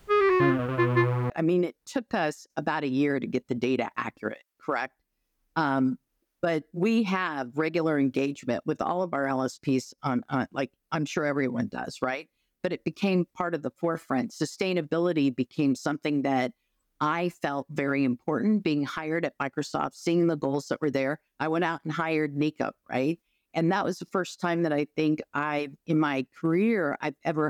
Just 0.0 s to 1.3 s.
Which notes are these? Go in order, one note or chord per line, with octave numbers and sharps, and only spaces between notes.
G#4
G4
F#4
C#3 F4
C3
B2
C3
B2 F4
F4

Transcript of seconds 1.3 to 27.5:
I mean, it took us about a year to get the data accurate, correct? Um, but we have regular engagement with all of our LSPs on, on, like I'm sure everyone does, right? But it became part of the forefront. Sustainability became something that I felt very important being hired at Microsoft, seeing the goals that were there. I went out and hired Nico, right? And that was the first time that I think I, in my career, I've ever